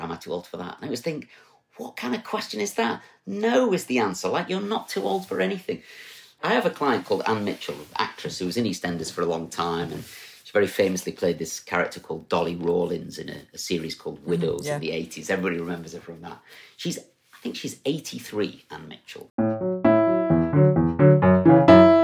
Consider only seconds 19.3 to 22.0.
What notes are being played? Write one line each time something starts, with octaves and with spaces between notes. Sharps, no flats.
A2
F#3
A2 E4
F#3
E2
D3 F#3
E2
D3 F#3
F#2
C#3 E3
F#2 E4